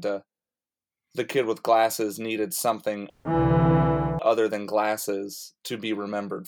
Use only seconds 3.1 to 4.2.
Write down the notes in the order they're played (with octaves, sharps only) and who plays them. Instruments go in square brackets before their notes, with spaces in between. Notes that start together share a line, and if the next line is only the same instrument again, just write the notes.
[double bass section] C2 D3 E3